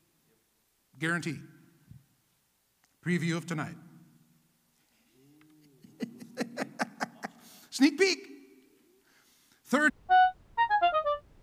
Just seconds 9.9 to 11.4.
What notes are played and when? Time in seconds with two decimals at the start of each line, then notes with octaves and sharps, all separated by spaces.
10.10 F#5
10.58 A#5
10.70 G#5
10.82 F5
10.93 D#5
11.05 D5